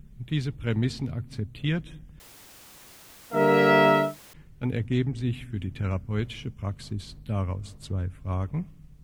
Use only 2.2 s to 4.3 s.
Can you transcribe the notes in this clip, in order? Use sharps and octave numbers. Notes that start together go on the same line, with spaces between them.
D3 G3 A#3 A#4 E5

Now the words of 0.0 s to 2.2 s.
diese Prämissen akzeptiert,